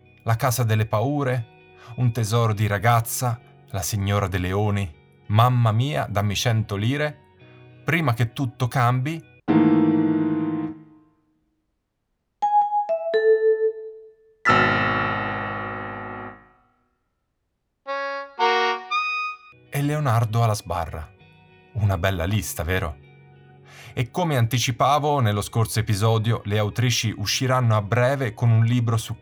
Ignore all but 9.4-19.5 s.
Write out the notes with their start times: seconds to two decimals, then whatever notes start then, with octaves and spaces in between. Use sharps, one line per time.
9.48 G#2 D#3 E3 A3 A#3
12.42 G#5
12.62 G#5
12.89 E5
13.14 A4
14.45 G#1 B2 E6 F6 A6 B6
17.88 C#4
18.40 A#3 F#4 A#4
18.91 D#6